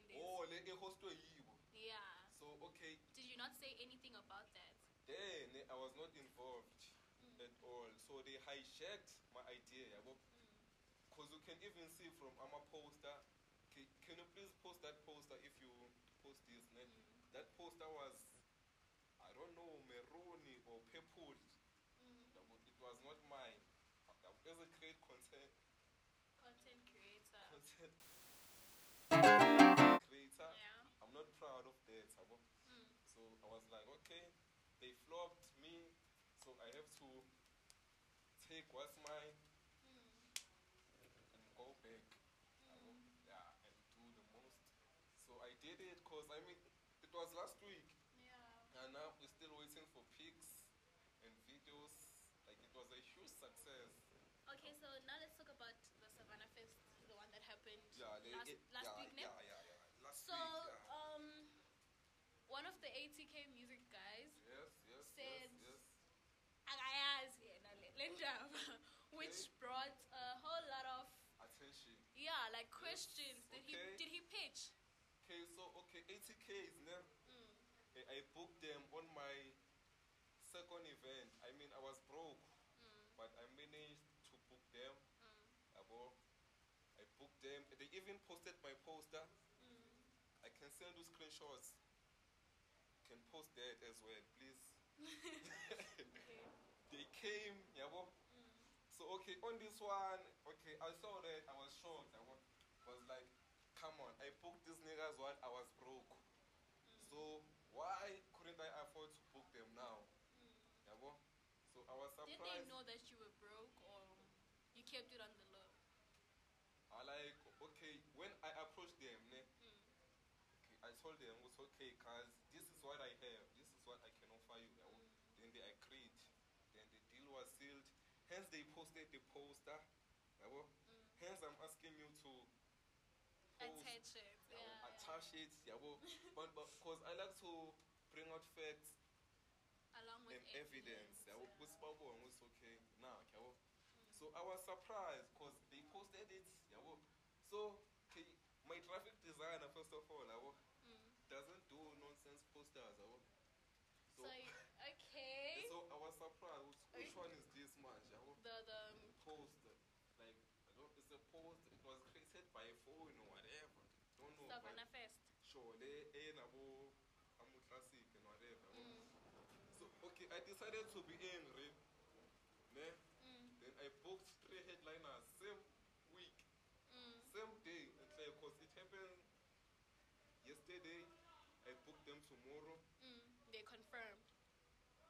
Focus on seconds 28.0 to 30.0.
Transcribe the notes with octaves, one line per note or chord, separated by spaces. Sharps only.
D3 E3 B3 E4
G#3 G#4 C5 C#5 F#5
A#3 D4 E4 G4
F#3 C4 D4 G4 D5 F5
F#3 A3 C4 D4 F4